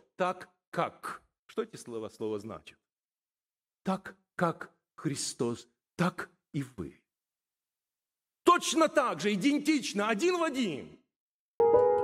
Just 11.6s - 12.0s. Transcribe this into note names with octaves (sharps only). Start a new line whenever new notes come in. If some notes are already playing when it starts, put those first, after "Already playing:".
Already playing: G#4 A#4
B4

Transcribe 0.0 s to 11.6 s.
Так как. Что эти слова, слова значат? Так как Христос, так и вы. Точно так же, идентично, один в один.